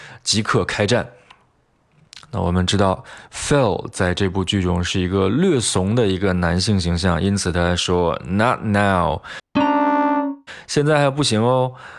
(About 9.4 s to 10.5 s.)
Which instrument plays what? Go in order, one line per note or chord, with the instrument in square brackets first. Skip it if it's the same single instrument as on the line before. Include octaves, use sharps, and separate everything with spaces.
[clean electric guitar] C#4 A#5 [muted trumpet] D4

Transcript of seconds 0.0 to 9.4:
即刻开战。那我们知道，Phil 在这部剧中是一个略怂的一个男性形象，因此他说：“Not now，